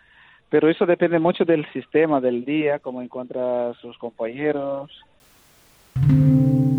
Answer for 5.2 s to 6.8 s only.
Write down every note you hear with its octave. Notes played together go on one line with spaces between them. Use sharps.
C3
D3
C4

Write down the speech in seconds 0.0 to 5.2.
pero eso depende mucho del sistema del día, cómo encuentra sus compañeros,